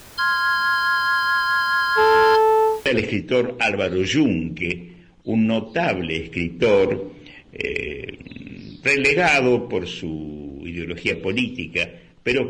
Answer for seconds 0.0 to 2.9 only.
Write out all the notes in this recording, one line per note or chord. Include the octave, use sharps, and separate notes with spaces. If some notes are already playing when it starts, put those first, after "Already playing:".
C6 F6 G#6
A4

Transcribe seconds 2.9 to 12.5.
al escritor Álvaro Yunque, un notable escritor eh, relegado por su ideología política, pero